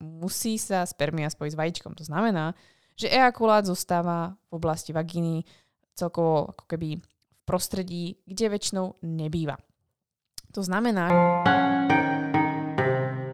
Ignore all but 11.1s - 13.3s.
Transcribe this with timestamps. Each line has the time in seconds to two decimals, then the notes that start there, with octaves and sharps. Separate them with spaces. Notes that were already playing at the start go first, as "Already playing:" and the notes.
Already playing: F3 F5
11.46 C#4 F#5
11.90 D#3 G5
12.34 D#3
12.78 C3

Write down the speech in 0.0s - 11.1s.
musí sa spermia spojiť s vajíčkom. To znamená, že ejakulát zostáva v oblasti vagíny celkovo ako keby prostredí, kde väčšinou nebýva. To znamená,